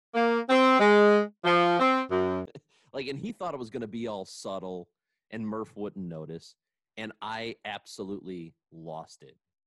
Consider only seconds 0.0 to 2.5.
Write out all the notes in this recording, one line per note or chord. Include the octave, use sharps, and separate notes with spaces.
A#3
C4
G#3
F3
C4
F#2